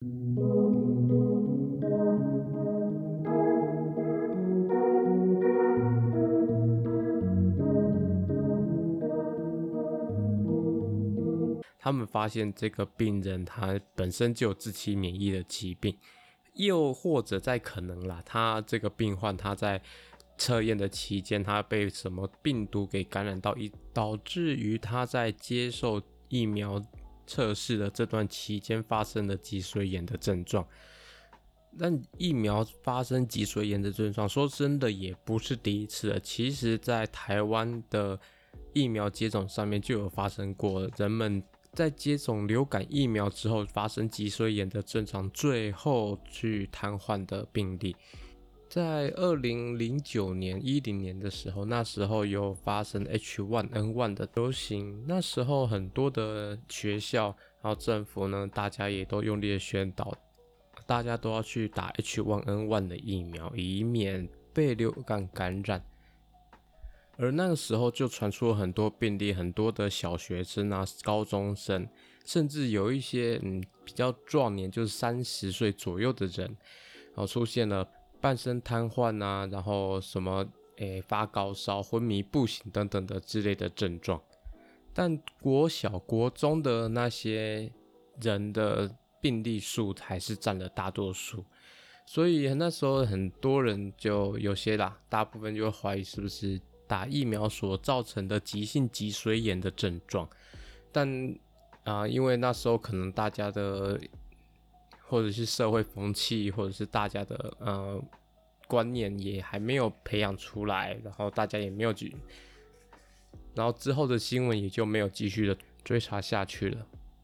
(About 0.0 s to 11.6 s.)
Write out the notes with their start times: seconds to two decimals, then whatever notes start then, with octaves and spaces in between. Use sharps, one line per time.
0.01 B2
0.37 G#3 B3
0.74 B2
1.09 G#3 B3
1.46 C#3
1.82 G#3 D#4
2.18 C#3
2.53 G#3 D#4
2.90 D#3
3.25 A#3 E4 G#4
3.61 D#3
3.97 A#3 E4 G#4
4.33 F#3
4.69 B3 F#4 A#4
5.06 F#3
5.41 B3 F#4 A#4
5.77 A#2
6.13 A#3 E4
6.49 A#2
6.85 A#3 E4
7.21 F#2
7.57 C#3 G#3 D#4
7.93 F#2
8.28 C#3 G#3 D#4
8.65 E3
9.01 A#3 D#4
9.38 E3
9.73 A#3 D#4
10.09 G#2
10.45 E3 A#3
10.81 G#2
11.17 E3 A#3